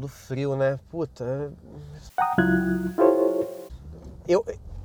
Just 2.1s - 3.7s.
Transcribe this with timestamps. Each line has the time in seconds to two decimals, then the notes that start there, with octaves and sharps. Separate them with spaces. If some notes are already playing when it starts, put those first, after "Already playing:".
2.18 F#5 G5 A#5 D#6
2.38 C#2 F#3 E4 F4 F#6 G#6
2.98 E4 F4 G4 A4 C5 C#5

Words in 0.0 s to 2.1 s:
Do frio, né? Puta.